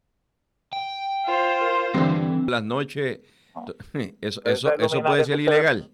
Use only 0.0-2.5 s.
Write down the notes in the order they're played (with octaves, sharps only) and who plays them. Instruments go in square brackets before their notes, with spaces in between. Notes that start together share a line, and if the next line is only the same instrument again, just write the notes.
[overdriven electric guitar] G5
[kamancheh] F4 C5
[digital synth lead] A#4
[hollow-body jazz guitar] G2 D3 [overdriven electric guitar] E3 [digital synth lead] C4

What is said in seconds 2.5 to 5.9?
las noches Eso, eso, eso puede ser ilegal.